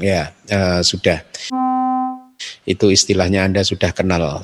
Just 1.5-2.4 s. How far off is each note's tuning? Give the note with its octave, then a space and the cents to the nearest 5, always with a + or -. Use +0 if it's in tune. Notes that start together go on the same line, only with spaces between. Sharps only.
C4 -30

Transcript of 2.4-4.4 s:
Itu istilahnya anda sudah kenal.